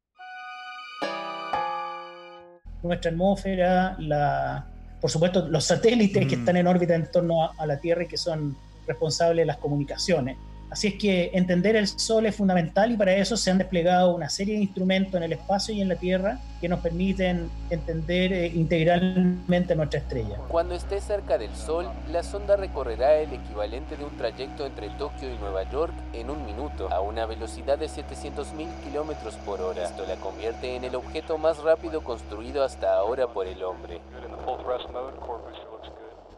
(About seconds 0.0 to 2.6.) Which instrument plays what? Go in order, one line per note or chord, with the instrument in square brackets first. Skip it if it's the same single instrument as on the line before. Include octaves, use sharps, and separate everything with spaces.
[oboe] F#5 [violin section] D#6 F#6 D7
[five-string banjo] E3 G3 C#5 [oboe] D6
[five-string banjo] F3 [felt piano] G#5